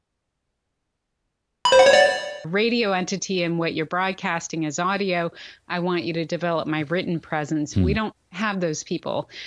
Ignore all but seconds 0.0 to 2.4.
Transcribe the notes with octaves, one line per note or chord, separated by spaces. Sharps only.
B5
C5
F#5
C#5
D5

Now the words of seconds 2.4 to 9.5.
radio entity and what you're broadcasting is audio, I want you to develop my written presence. We hmm. don't have those people.